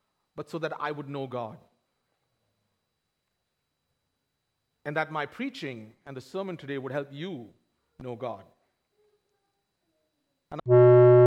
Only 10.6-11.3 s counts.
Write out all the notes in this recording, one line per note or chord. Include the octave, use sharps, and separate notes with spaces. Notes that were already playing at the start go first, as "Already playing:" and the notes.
B2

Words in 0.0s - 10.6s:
but so that I would know God. And that my preaching and the sermon today would help you know God. And